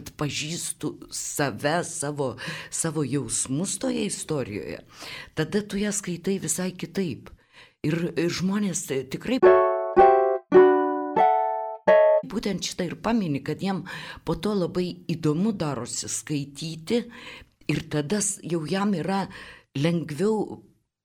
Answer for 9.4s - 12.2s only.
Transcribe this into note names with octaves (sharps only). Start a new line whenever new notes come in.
F#4 A4 C#5 E5
F#4 G4 C5 E5
D4 F#4 B5
A4 E5 F#5
A4 C#5 D#5 E5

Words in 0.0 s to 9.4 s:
atpažįstu save, savo, savo jausmus toje istorijoje, tada tu ją skaitai visai kitaip. Ir, ir žmonės tikrai